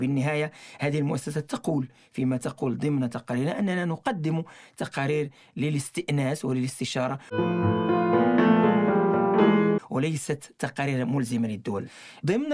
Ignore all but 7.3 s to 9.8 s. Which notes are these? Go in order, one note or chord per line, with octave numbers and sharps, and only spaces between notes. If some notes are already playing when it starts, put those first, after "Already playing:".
Already playing: A2 B4
F3
A2
F3 F4
A#2 B3
F3 A3
A#2 G#3
F3 G3
A#2 G3
A3
E3 G#3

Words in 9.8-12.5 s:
وليست تقارير ملزمة للدول. ضمن